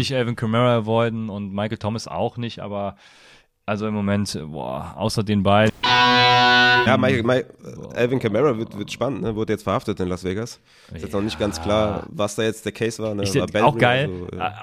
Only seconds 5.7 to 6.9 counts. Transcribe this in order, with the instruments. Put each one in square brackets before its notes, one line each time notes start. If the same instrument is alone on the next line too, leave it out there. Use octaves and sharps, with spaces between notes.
[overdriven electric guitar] F#4 B4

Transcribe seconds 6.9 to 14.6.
Ja, Mike, Mike, Alvin Kamara wird, wird spannend, ne? wurde jetzt verhaftet in Las Vegas. Ist jetzt noch nicht ganz klar, was da jetzt der Case war. Ne? Ich, War auch geil, oder so, ja.